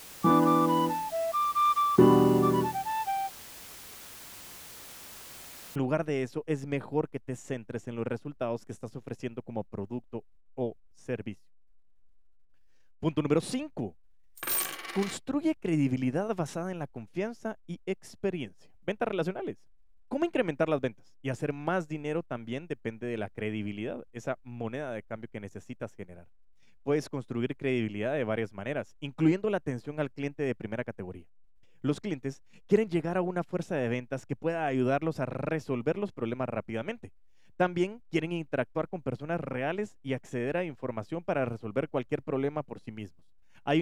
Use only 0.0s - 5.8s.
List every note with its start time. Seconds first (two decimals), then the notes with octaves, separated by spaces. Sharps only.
0.24 E3 B3 D4 D6
0.41 B5
0.45 D6
0.68 B5
0.89 A5
1.11 E5
1.33 D6
1.55 D6
1.76 D6
1.98 E2 B2 G3 D4 B5
2.42 D6
2.53 B5
2.63 A5
2.74 G5
2.85 A5
3.06 G5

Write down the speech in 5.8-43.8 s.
lugar de eso, es mejor que te centres en los resultados que estás ofreciendo como producto o servicio. Punto número 5. Construye credibilidad basada en la confianza y experiencia. Ventas relacionales. ¿Cómo incrementar las ventas? Y hacer más dinero también depende de la credibilidad, esa moneda de cambio que necesitas generar. Puedes construir credibilidad de varias maneras, incluyendo la atención al cliente de primera categoría. Los clientes quieren llegar a una fuerza de ventas que pueda ayudarlos a resolver los problemas rápidamente. También quieren interactuar con personas reales y acceder a información para resolver cualquier problema por sí mismos. Hay